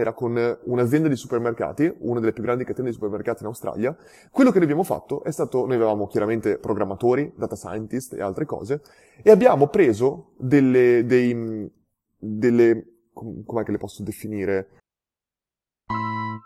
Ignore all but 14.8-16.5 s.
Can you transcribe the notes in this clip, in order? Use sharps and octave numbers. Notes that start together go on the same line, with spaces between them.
A2 B5 C6 E6